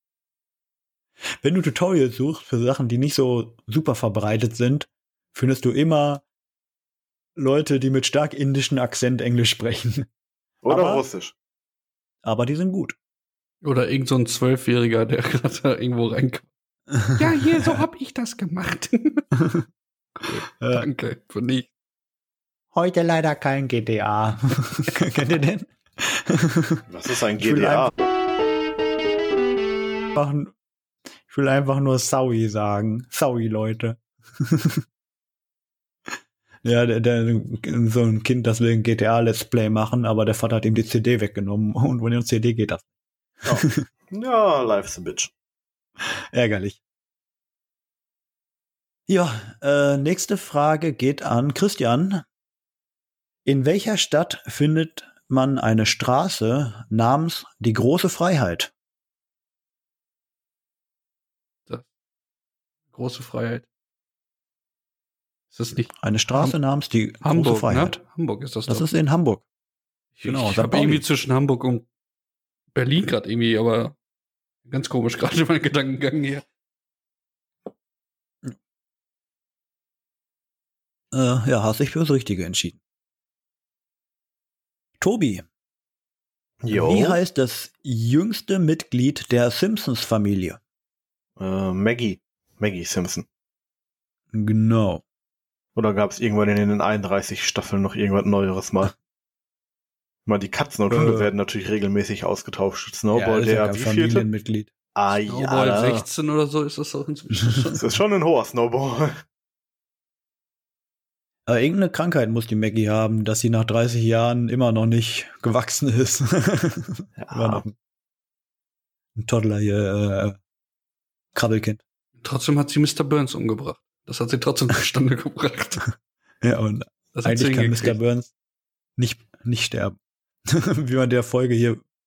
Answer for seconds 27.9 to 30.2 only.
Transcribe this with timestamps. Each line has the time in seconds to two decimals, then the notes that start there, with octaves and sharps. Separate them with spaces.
27.99 E4 F#4
28.28 E4
28.39 D#4 A4
28.78 D#4 A4
28.99 D#4
29.04 G#4
29.18 E4
29.31 G4
29.37 B3
29.57 A3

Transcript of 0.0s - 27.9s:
Wenn du Tutorials suchst für Sachen, die nicht so super verbreitet sind, findest du immer Leute, die mit stark indischen Akzent Englisch sprechen. Oder Aber- Russisch. Aber die sind gut. Oder irgend so ein Zwölfjähriger, der gerade da irgendwo reinkommt. Ja, hier, so hab ich das gemacht. cool, Äh, danke, für nicht. Heute leider kein GTA. Kennt ihr den? Was ist ein Ich will GDA?